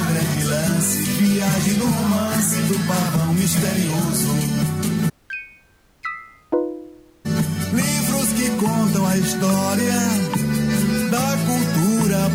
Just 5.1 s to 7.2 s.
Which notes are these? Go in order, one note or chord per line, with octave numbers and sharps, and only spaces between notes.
G6 C#7 D#7
D#6 E6 B6 C7 D#7
D#4 F4 B4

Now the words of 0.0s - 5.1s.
o grande lance. Viagem no romance do pavão misterioso.